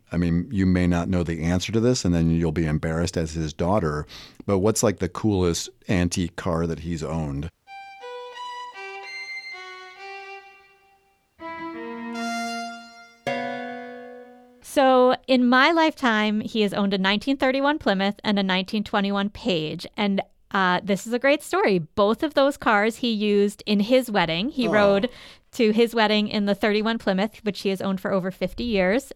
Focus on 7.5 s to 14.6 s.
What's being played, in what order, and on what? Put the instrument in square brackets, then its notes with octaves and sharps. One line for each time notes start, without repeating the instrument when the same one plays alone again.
[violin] G5
B4
B5
G4
C7
F#4
G4
[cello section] E4
A#3
[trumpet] F5
[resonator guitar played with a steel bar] B3 C#5 F5